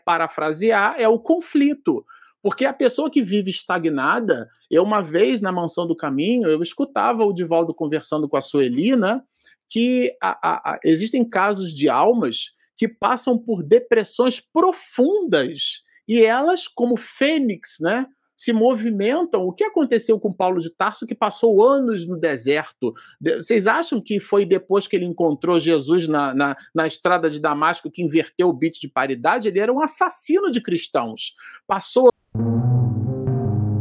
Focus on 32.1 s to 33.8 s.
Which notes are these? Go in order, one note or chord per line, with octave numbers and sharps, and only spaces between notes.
A2 A#3
B2
G#2
C3
C3 A#3 C4
G#2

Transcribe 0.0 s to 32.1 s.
parafrasear, é o conflito. Porque a pessoa que vive estagnada, eu uma vez na Mansão do Caminho, eu escutava o Divaldo conversando com a Sueli, né, que a, a, a, existem casos de almas que passam por depressões profundas e elas, como fênix, né, se movimentam. O que aconteceu com Paulo de Tarso, que passou anos no deserto? Vocês acham que foi depois que ele encontrou Jesus na, na, na estrada de Damasco que inverteu o bit de paridade? Ele era um assassino de cristãos. Passou